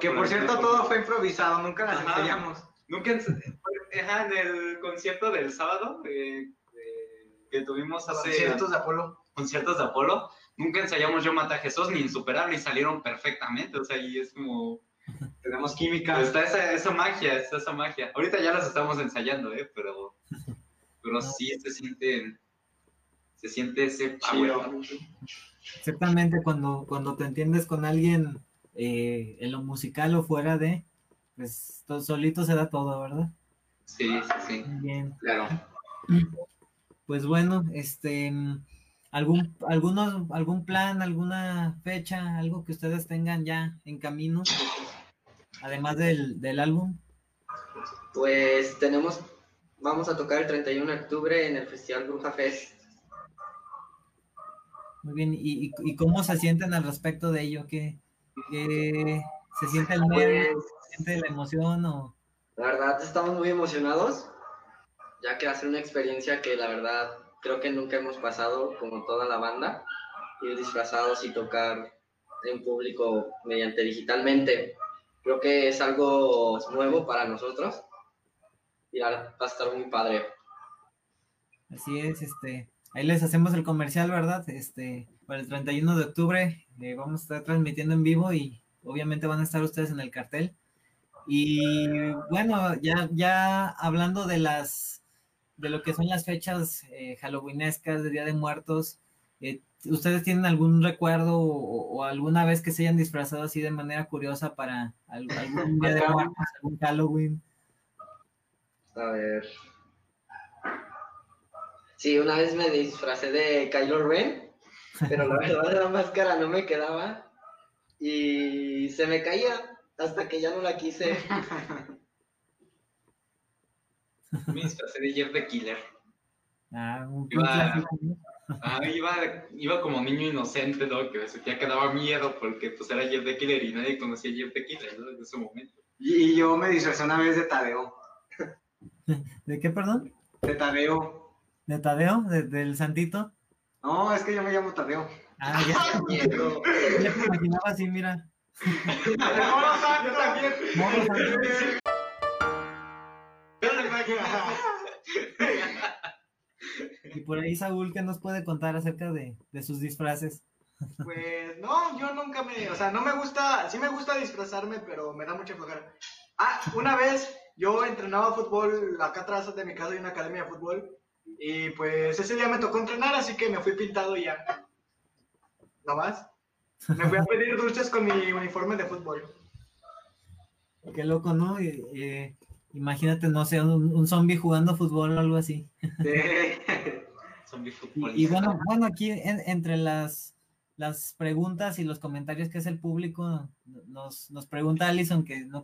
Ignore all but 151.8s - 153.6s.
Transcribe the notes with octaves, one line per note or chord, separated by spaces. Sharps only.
D5 E5
D5
D#2 D6 F6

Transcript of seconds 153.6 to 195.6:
Y por ahí, Saúl, ¿qué nos puede contar acerca de, de, sus disfraces? Pues no, yo nunca me, o sea, no me gusta, sí me gusta disfrazarme, pero me da mucha flojera. Ah, una vez yo entrenaba fútbol, acá atrás de mi casa hay una academia de fútbol, y pues ese día me tocó entrenar, así que me fui pintado y ya. ¿No más? Me fui a pedir dulces con mi uniforme de fútbol. Qué loco, ¿no? imagínate, no sé, un, zombie jugando fútbol o algo así. zombie fútbol. Y, bueno, bueno, aquí entre las, las preguntas y los comentarios que hace el público, nos, nos pregunta Alison, que no